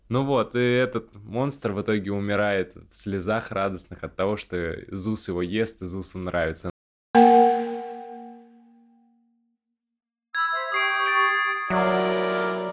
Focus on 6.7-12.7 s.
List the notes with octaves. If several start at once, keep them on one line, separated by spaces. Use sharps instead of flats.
A#3 A#4 F#5 G5
B5 E6 G#6
C5 E5
G4 C#6 D#6 C7 D7
A6 D7
F#3 E4 A#4 D5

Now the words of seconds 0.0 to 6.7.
Ну вот, и этот монстр в итоге умирает в слезах радостных от того, что Зус его ест, и Зусу нравится.